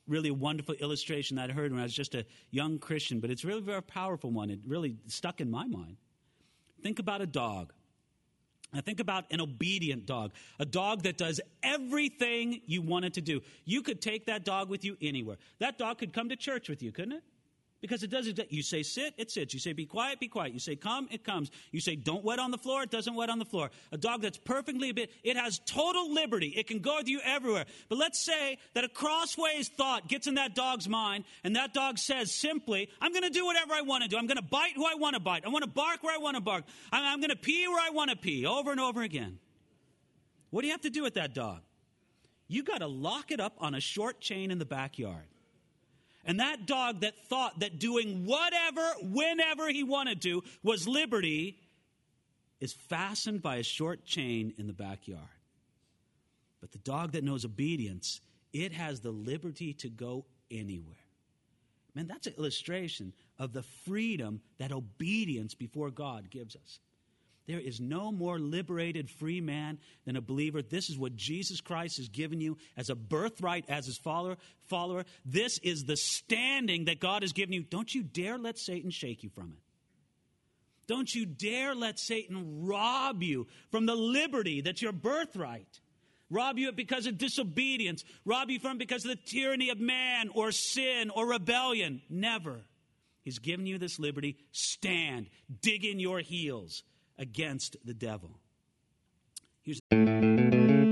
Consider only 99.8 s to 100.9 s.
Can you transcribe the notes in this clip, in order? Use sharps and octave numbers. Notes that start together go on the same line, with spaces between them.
A2 A3
A2
A2
B2
B2 A3
C#3